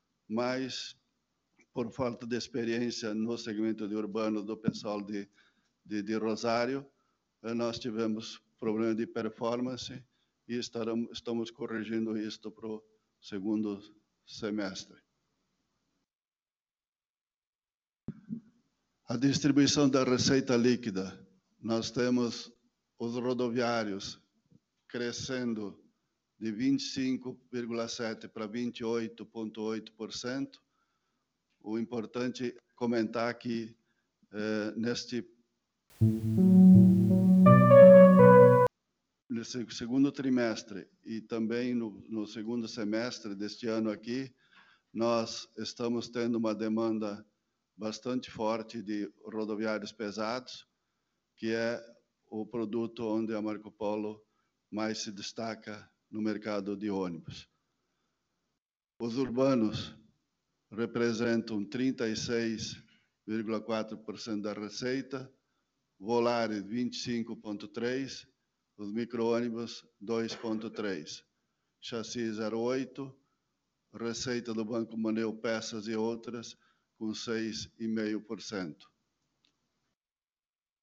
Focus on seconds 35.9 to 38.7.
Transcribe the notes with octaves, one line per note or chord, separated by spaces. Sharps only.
A2
F#3
A2
F#3
B2 D5
C#5
F#3
C#5
B2 B4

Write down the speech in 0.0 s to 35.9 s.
mas por falta de experiência no segmento de urbano do pessoal de, de, de Rosário, nós tivemos problema de performance e estaremos, estamos corrigindo isto para o segundo semestre. A distribuição da receita líquida. Nós temos os rodoviários crescendo de 25,7% para 28,8%. O importante comentar que eh, neste,